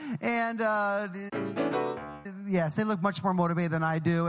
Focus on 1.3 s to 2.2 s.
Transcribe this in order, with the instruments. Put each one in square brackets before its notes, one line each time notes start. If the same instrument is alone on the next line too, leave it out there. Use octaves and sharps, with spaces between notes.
[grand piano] A2 C#3 G3
E3 A3 B3 C#4 D4
C3 A3 D4 F#4 B4
D2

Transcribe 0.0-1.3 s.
And uh,